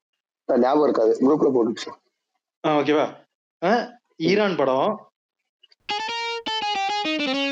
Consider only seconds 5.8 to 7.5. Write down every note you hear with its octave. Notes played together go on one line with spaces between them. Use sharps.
G#4
A4
A#4
A4
G#4
G4
G#4
D#4
D4
C4
C#4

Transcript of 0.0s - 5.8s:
ஞாபகம் இருக்காது. குரூப்ல போட்டு ஓகேவா ஈரான் படம்.